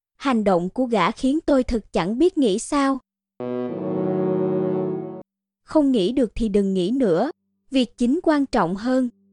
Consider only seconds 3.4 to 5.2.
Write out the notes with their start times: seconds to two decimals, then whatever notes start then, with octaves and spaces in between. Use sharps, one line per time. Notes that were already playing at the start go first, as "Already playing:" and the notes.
Already playing: B2
3.69 A2 D#3 F#3